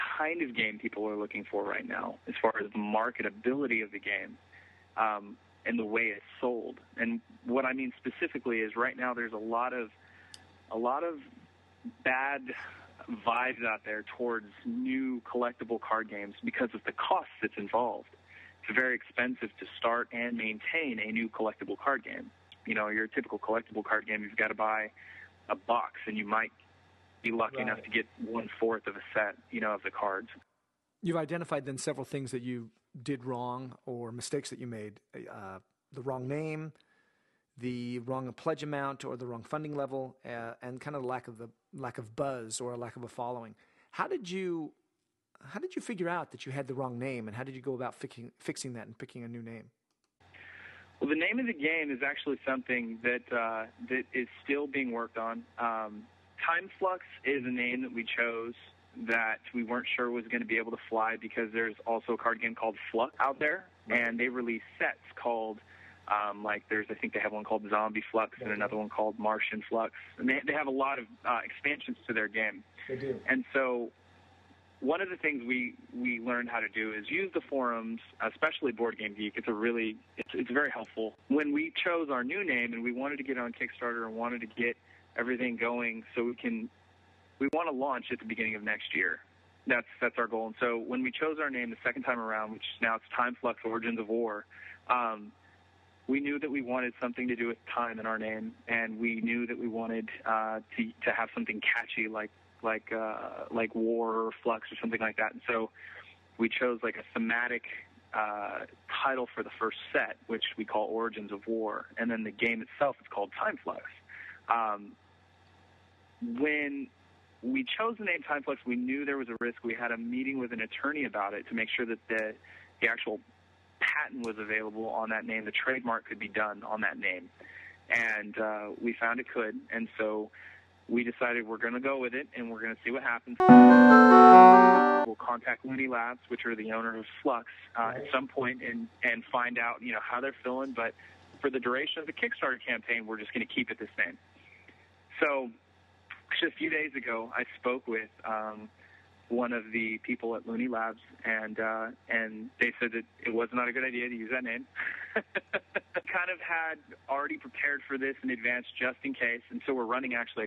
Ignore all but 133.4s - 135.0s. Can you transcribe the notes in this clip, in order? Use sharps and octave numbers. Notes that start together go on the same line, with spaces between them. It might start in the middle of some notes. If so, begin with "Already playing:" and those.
Already playing: F#4
B3 D4
C5
A4
F#4
F#3
G4
D4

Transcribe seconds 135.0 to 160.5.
We'll contact Looney Labs, which are the owner of Fluxx, uh, at some point and, and find out, you know, how they're feeling. But for the duration of the Kickstarter campaign, we're just going to keep it this name. So just a few days ago, I spoke with um, one of the people at Looney Labs, and uh, and they said that it was not a good idea to use that name. kind of had already prepared for this in advance just in case, and so we're running actually a